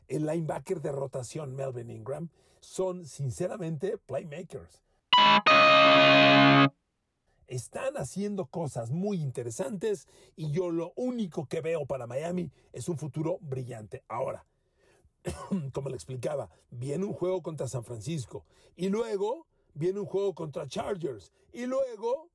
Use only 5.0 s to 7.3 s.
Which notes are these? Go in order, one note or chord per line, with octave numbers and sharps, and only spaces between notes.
G#3 B5
C#3 D#5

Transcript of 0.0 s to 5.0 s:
el linebacker de rotación Melvin Ingram, son sinceramente playmakers.